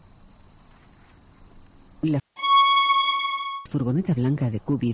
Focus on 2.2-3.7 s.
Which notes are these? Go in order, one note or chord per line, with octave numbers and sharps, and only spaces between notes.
C#6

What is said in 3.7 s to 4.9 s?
furgoneta blanca de Kubi